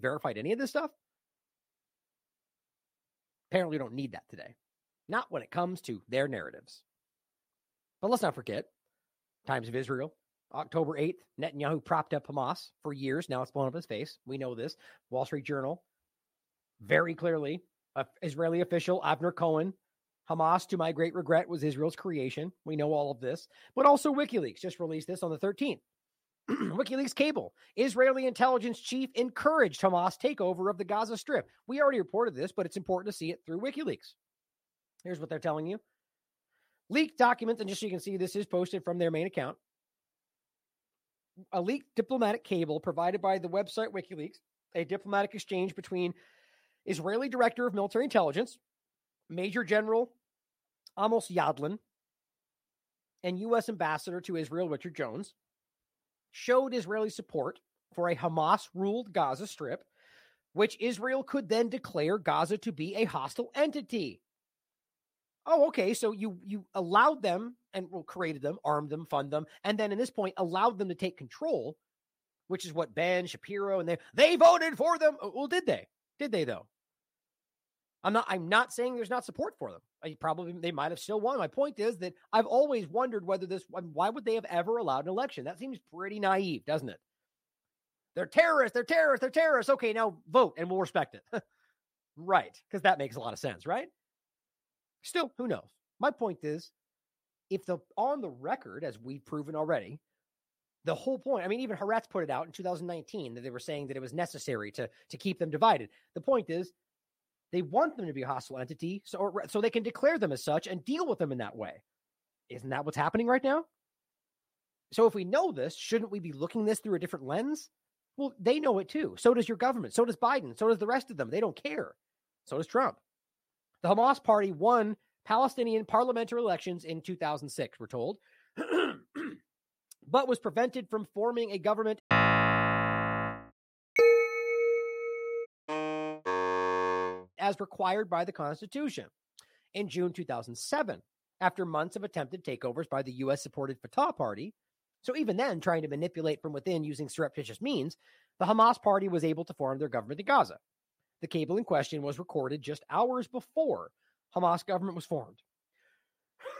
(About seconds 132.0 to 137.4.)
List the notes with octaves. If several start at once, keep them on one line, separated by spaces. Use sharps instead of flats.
A1
A#4 C#7
D#3
F#2